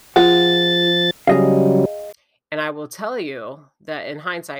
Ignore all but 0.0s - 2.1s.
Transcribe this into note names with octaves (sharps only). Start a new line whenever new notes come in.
F3 F4 G#4 F#5 A6
C#3 F#3 G3 G#4 D#5 F5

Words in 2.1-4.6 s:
And i will tell you that in hindsight